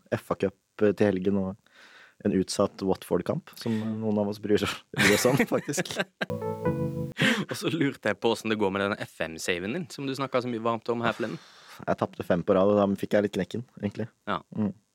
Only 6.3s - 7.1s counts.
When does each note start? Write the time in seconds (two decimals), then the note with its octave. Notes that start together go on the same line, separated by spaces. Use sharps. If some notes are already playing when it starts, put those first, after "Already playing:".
Already playing: G#2 E3 A3 B4 C#5
6.42 A4
6.66 F#2 C#3 E3 A3 B4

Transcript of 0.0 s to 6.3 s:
FA-cup til helgen og en utsatt Watford-kamp, som noen av oss bryr oss om, faktisk.